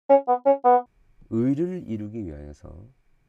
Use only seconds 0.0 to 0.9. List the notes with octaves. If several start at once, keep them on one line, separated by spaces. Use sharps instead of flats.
C#4
B3
C#4
B3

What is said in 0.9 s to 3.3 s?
의를 이루기 위하여서